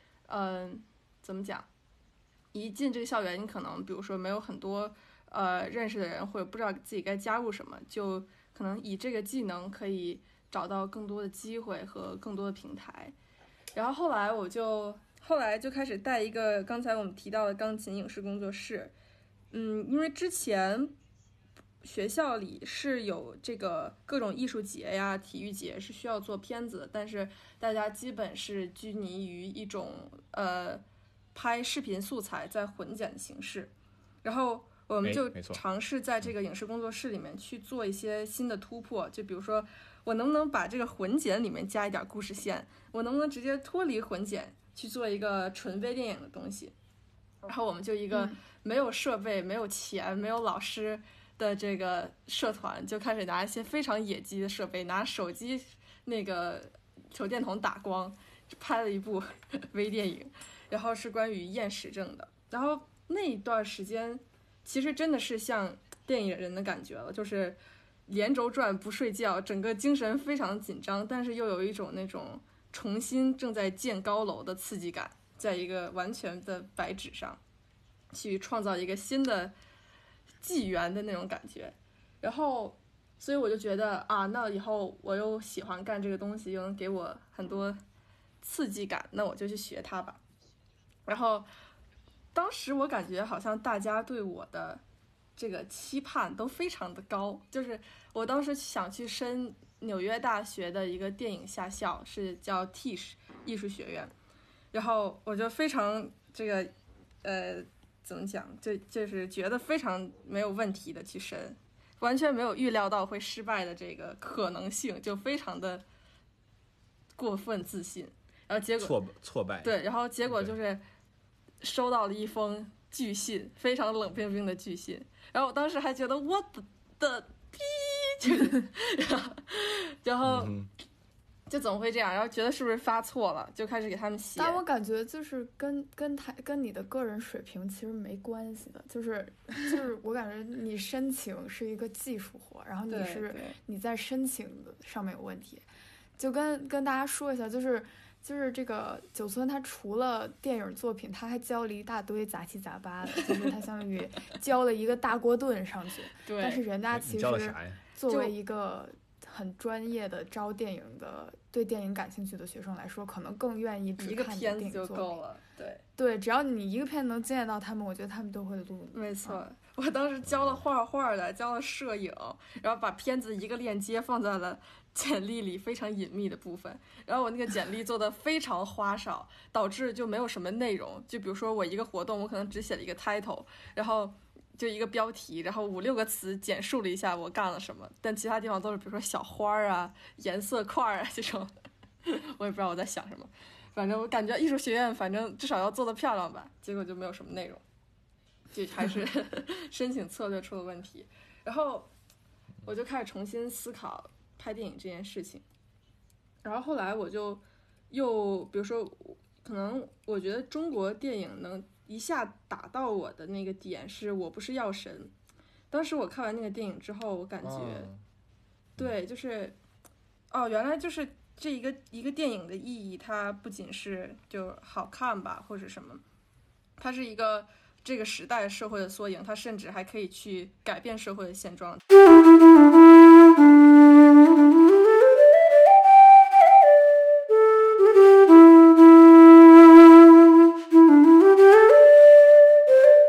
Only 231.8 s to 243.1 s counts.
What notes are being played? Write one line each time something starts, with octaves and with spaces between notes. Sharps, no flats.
G4
E4
E4
E4
D4
E4
D4
E4
D4
E4
G4
A4
C5
D5
E5
D5
G5
G5
G5
E5
G5
D5
A4
G4
A4
G4
E4
E4
E4
D4
E4
G4
G4
A4
D5
C5
D5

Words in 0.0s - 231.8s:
嗯、怎么讲？一进这个校园，你可能比如说没有很多呃认识的人，或者不知道自己该加入什么，就可能以这个技能可以找到更多的机会和更多的平台。然后后来我就后来就开始带一个刚才我们提到的钢琴影视工作室，嗯，因为之前学校里是有这个各种艺术节呀、体育节是需要做片子的，但是大家基本是拘泥于一种呃拍视频素材在混剪的形式，然后我们就尝试在这个影视工作室里面去做一些新的突破，就比如说我能不能把这个混剪里面加一点故事线，我能不能直接脱离混剪去做一个纯微电影的东西，然后我们就一个嗯。没有设备、没有钱、没有老师的这个社团，就开始拿一些非常野鸡的设备，拿手机那个手电筒打光，拍了一部微电影，然后是关于厌食症的。然后那一段时间，其实真的是像电影人的感觉了，就是连轴转不睡觉，整个精神非常紧张，但是又有一种那种重新正在建高楼的刺激感，在一个完全的白纸上，去创造一个新的纪元的那种感觉。然后，所以我就觉得啊，那以后我又喜欢干这个东西，又能给我很多刺激感，那我就去学它吧。然后，当时我感觉好像大家对我的这个期盼都非常的高，就是 我当时想去申纽约大学的一个电影下校，是叫 Tisch 艺术学院，然后我就非常这个呃怎么讲，就就是觉得非常没有问题的去申，完全没有预料到会失败的这个可能性，就非常的过分自信，然后结果挫挫败。对，然后结果就是收到了一封拒信，非常冷冰冰的拒信。然后我当时还觉得我的的逼，就是然后然后嗯就怎么会这样？然后觉得是不是发错了，就开始给他们写。但我感觉就是跟跟他跟你的个人水平其实没关系的，就是 就是我感觉你申请是一个技术活，然后你是你在申请的上面有问题，就跟跟大家说一下，就是就是这个九村他除了电影作品，他还教了一大堆杂七杂八的，就是他相当于教了一个大锅炖上去，对，但是人家其实作为一个很专业的招电影的、对电影感兴趣的学生来说，可能更愿意只一个片子就。够了。对，对，只要你一个片子能惊艳到他们，我觉得他们都会录你。没错。我当时教了画画的，教了摄影，然后把片子一个链接放在了简历里非常隐秘的部分。然后我那个简历做的非常花哨，导致就没有什么内容。就比如说我一个活动，我可能只写了一个 title，然后就一个标题，然后五六个词简述了一下我干了什么，但其他地方都是比如说小花儿啊、颜色块儿啊这种，我也不知道我在想什么。反正我感觉艺术学院，反正至少要做的漂亮吧，结果就没有什么内容，就还是申请策略出了问题。然后我就开始重新思考拍电影这件事情。然后后来我就又比如说，可能我觉得中国电影能一下打到我的那个点是我不是药神。当时我看完那个电影之后，我感觉、哦对，就是哦，原来就是这一个一个电影的意义，它不仅是就好看吧，或者什么，它是一个这个时代社会的缩影，它甚至还可以去改变社会的现状。